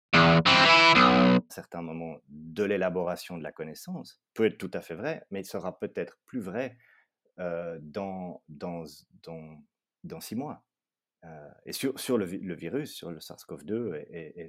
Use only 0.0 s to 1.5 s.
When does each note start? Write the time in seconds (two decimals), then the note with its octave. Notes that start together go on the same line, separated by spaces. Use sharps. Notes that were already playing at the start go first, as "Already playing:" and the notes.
0.14 E2
0.47 E3 C4
0.66 E3 E4
0.95 B1